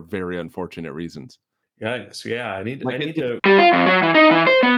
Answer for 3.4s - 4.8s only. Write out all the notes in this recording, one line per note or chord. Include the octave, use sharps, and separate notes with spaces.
G3
F4
F2
F#3
E3
D#4
E3
C5
B3